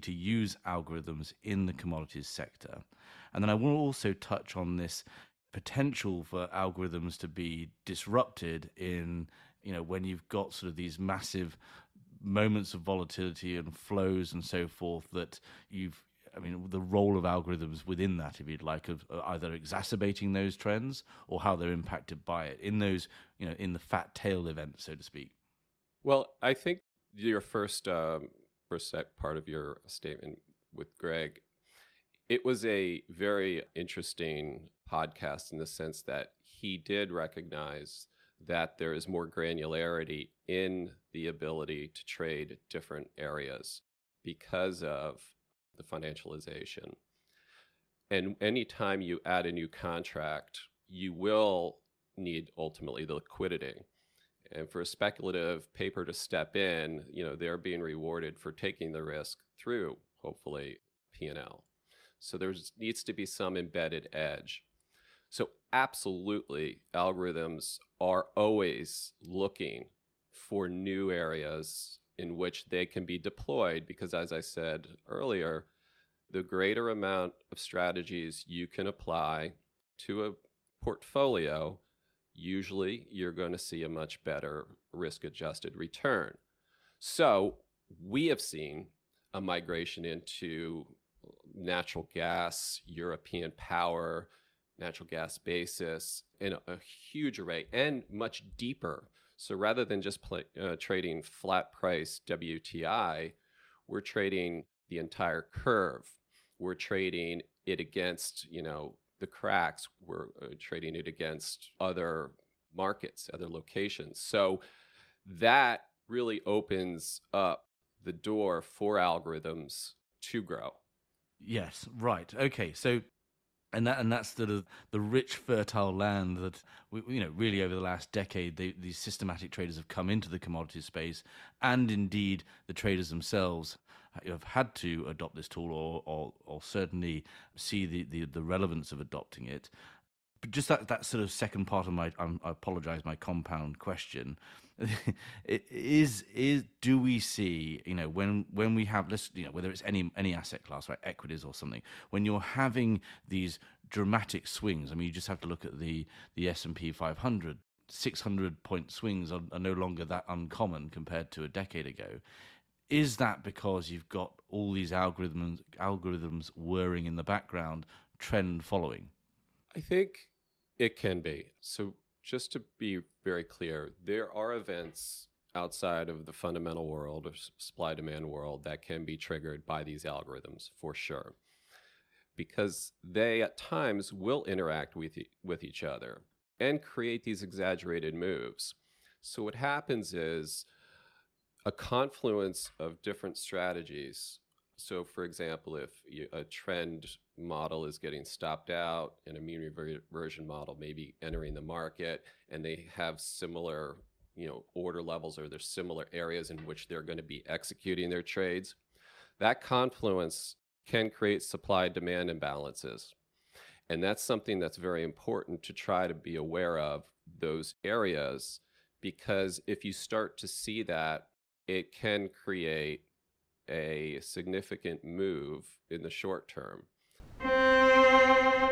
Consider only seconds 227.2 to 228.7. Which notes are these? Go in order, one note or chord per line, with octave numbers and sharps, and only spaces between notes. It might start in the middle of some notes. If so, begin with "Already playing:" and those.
C4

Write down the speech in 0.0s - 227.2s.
to use algorithms in the commodities sector. And then I will also touch on this potential for algorithms to be disrupted in you know, when you've got sort of these massive moments of volatility and flows and so forth that you've I mean, the role of algorithms within that, if you'd like, of uh, either exacerbating those trends or how they're impacted by it in those, you know, in the fat tail events, so to speak. Well, I think your first um, first part of your statement with Greg, it was a very interesting podcast in the sense that he did recognize that there is more granularity in the ability to trade different areas because of the financialization. And anytime you add a new contract, you will need ultimately the liquidity. And for a speculative paper to step in, you know, they're being rewarded for taking the risk through hopefully P&L. So there needs to be some embedded edge. So absolutely algorithms are always looking for new areas in which they can be deployed because as I said earlier, the greater amount of strategies you can apply to a portfolio, usually you're going to see a much better risk adjusted return. So we have seen a migration into natural gas, European power, natural gas basis in a, huge array and much deeper. So rather than just uh, trading flat price WTI, we're trading the entire curve. We're trading it against, you know, the cracks. We're uh, trading it against other markets, other locations. So that really opens up the door for algorithms to grow. Yes, right. Okay, so and that and that's the the rich fertile land that we, you know really over the last decade they, these systematic traders have come into the commodities space and indeed the traders themselves have had to adopt this tool or or, or certainly see the, the the relevance of adopting it just that that sort of second part of my um, I apologize my compound question. Is is do we see you know when when we have this you know whether it's any any asset class right equities or something when you're having these dramatic swings i mean you just have to look at the the S&P 500 600 point swings are, are no longer that uncommon compared to a decade ago. Is that because you've got all these algorithms algorithms whirring in the background trend following? I think it can be so just to be very clear, there are events outside of the fundamental world or supply demand world that can be triggered by these algorithms for sure. Because they at times will interact with, with each other and create these exaggerated moves. So, what happens is a confluence of different strategies so, for example, if a trend model is getting stopped out and a mean reversion model maybe entering the market, and they have similar, you know, order levels or there's similar areas in which they're going to be executing their trades, that confluence can create supply demand imbalances. And that's something that's very important to try to be aware of those areas because if you start to see that, it can create a significant move in the short term.